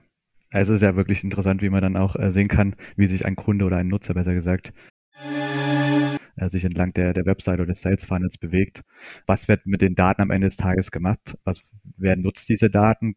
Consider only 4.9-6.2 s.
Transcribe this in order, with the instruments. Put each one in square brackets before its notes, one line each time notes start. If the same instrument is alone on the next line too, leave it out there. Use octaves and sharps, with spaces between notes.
[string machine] C#3 D4 G#5 A6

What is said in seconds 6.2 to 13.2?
äh, sich entlang der, der Website oder des Sales Funnels bewegt. Was wird mit den Daten am Ende des Tages gemacht? Was, wer nutzt diese Daten?